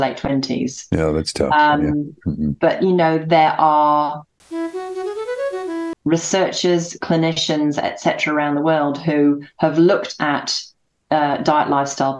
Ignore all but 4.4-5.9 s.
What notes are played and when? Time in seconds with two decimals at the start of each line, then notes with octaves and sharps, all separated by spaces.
4.51 E4
4.73 F#4
4.94 F#4
5.05 G#4
5.16 A4
5.27 B4
5.38 C#5
5.52 F#4
5.66 E4